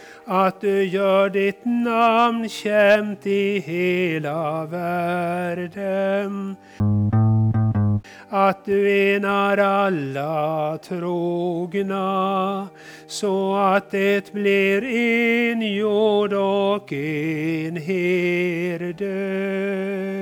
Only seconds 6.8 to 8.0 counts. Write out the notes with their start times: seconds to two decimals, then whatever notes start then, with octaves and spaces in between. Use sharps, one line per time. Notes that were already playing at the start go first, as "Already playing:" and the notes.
Already playing: G#2
7.13 A2
7.54 A2
7.75 G#2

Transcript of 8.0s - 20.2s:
Att du enar alla trogna så att det blir en jord och en herde.